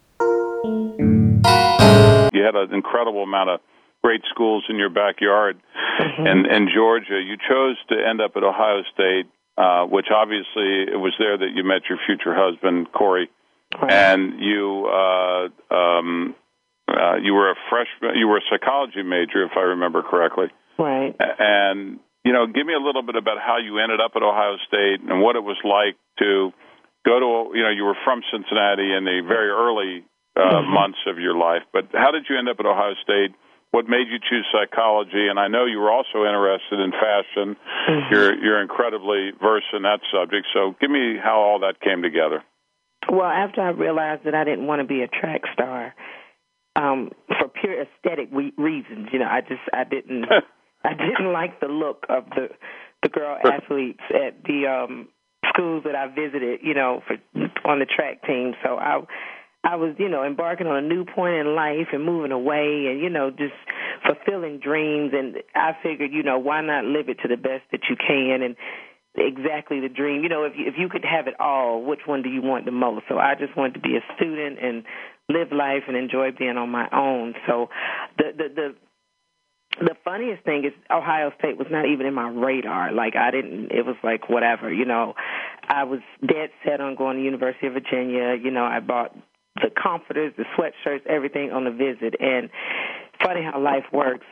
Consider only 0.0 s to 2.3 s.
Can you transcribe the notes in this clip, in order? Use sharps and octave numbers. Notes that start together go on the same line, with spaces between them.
F4 A#4
A3
F#2 A2 D3
F4 F#4 A#4 B5
A1 G2 C3 G#3 C#4 A4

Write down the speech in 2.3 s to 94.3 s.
You had an incredible amount of great schools in your backyard, and in Georgia, you chose to end up at Ohio State, uh, which obviously it was there that you met your future husband Korey, Right. and you uh, um, uh, you were a freshman. You were a psychology major, if I remember correctly. Right. And you know, give me a little bit about how you ended up at Ohio State and what it was like to go to. You know, you were from Cincinnati in the very early uh, months of your life, but how did you end up at Ohio State? What made you choose psychology? And I know you were also interested in fashion. You're you're incredibly versed in that subject. So give me how all that came together. Well, after I realized that I didn't want to be a track star, um, for pure aesthetic re- reasons, you know, I just I didn't I didn't like the look of the the girl athletes at the um schools that I visited, you know, for on the track team. So I I was, you know, embarking on a new point in life and moving away and, you know, just fulfilling dreams and I figured, you know, why not live it to the best that you can and exactly the dream. You know, if you, if you could have it all, which one do you want the most? So I just wanted to be a student and live life and enjoy being on my own. So the the the the funniest thing is Ohio State was not even in my radar. Like I didn't it was like whatever, you know. I was dead set on going to University of Virginia. You know, I bought the comforters, the sweatshirts, everything on the visit and funny how life works.